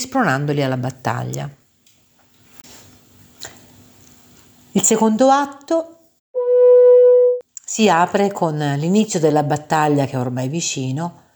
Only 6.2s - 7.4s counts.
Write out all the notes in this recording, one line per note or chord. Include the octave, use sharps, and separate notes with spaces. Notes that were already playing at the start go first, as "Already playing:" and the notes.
B4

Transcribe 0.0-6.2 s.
spronandoli alla battaglia. Il secondo atto